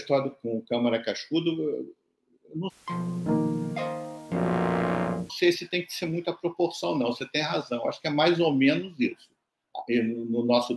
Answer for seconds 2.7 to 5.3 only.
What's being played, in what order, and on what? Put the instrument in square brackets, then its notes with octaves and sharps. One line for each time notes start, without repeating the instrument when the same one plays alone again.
[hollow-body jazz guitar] B1 F3 C6
[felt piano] D#3 A#3
[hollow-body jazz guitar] C5 D#5 F5
[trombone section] B1 F#2 A#2 [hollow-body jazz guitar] F3 F#3 C#4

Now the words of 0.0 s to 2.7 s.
história com Câmara Cascudo não